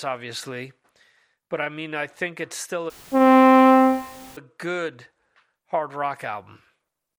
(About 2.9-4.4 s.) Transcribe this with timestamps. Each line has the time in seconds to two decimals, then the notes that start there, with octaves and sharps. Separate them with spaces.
3.14 C4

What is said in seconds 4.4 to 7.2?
a good hard rock album.